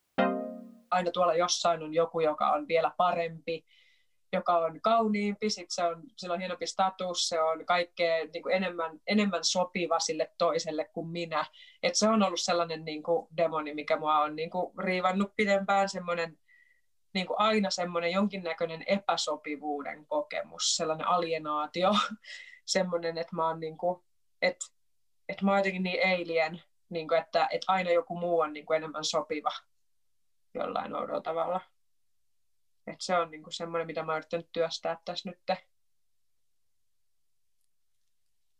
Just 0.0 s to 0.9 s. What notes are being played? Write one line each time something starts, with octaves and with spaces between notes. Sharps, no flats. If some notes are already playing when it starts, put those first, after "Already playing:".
G3 A#3 C4 C5 D#5 F5